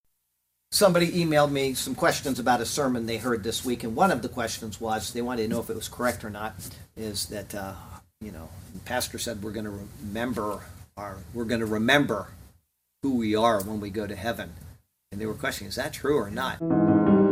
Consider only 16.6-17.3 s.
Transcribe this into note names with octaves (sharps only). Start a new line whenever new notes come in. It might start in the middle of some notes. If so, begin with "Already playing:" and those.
Already playing: E3
G#2
G#2
G3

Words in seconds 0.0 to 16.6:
Somebody emailed me some questions about a sermon they heard this week, and one of the questions was they wanted to know if it was correct or not. Is that uh, you know, the pastor said we're going to remember our, we're going to remember who we are when we go to heaven. And they were questioning, is that true or not?